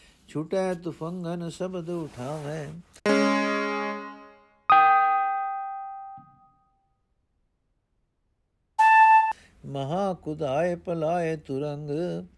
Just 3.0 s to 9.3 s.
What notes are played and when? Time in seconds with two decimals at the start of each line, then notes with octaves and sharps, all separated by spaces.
3.06 G#3 C#4
4.70 G5 D#6
8.79 A5